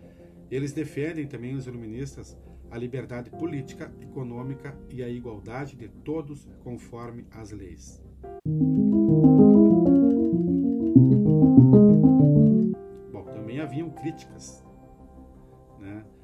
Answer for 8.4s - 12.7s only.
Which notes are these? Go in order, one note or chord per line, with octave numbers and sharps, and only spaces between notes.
D#3
C4
G#3
E4
D#3
C4
G#3
E4
F3
C#4
A#3
E4
F3
C#4
A#3
E4
C3
G#3
D#3
C4
C3
G#3
D#3
C4
D3
A3
F#3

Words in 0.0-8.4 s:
Eles defendem também, os iluministas, a liberdade política, econômica e a igualdade de todos conforme as leis.